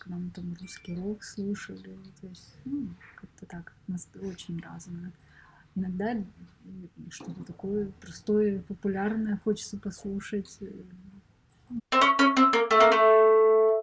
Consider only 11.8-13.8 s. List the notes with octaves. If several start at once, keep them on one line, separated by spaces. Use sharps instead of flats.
C4
C#4
C#4
C4
A#3
A3
A#3
A3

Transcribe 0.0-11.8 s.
когда мы там русский рок слушали. То есть, ну, как-то так, очень разное. Иногда что-то такое простое, популярное хочется послушать. В